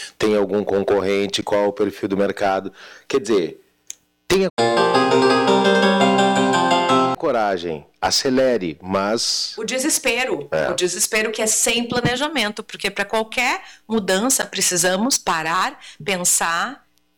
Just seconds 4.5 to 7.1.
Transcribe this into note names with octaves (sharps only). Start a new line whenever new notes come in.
A#2 F4
F3 G4
C3 G#4
C3 A#4
G4
C3 G#4
G3 A#4
G3 C5
C5
G3 C#5
C3 F5
G3 G5
C3 G5
F3 G5
F3 F5
C3 E5